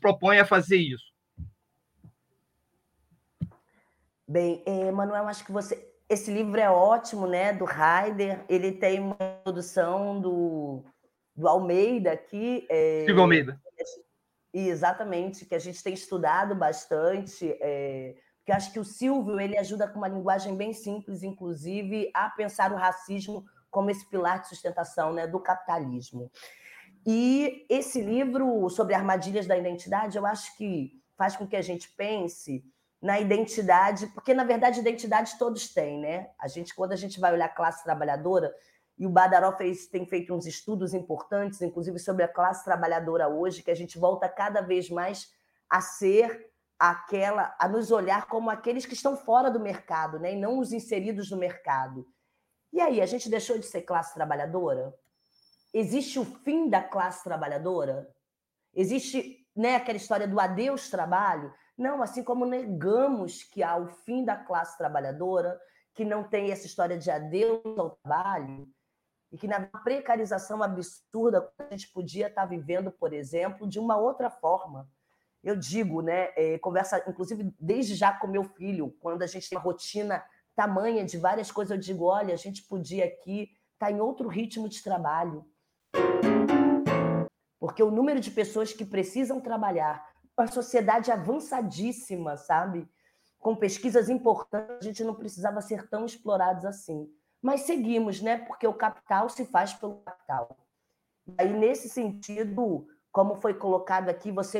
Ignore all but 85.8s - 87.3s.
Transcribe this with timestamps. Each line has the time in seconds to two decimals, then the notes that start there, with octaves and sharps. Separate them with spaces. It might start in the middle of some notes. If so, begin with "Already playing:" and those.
85.94 F4 F#4 A#4 C5 C#5
86.23 A3 A#3 C#4 G4 G#4
86.48 C#4 D4 F4 A4 D5 F#5
86.86 E3 A#3 A4 C5 C#5